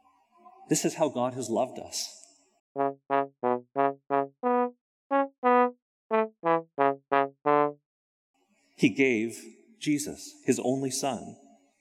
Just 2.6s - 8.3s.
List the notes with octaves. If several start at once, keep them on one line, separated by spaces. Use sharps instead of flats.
C#3
C#3
B2
C#3
C#3
B3
C#4
B3
A3
E3
C#3
C#3
D3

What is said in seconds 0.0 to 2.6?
This is how God has loved us.